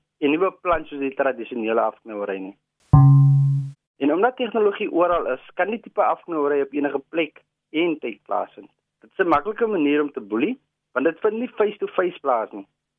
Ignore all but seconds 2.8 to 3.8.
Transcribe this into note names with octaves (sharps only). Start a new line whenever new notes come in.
C#3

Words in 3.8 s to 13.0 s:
En omdat tegnologie oral is, kan die tipe afknouery op enige plek en tyd plaasvind. Dit is 'n maklike manier om te boelie, want dit vind nie face-to-face -face plaas nie.